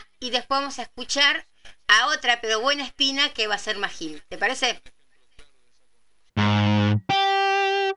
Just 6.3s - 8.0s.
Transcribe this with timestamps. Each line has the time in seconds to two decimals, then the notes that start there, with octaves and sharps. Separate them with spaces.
6.37 G#2
7.10 G4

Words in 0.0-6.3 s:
y después vamos a escuchar a otra pero buena espina que va a ser Magín. ¿Te parece?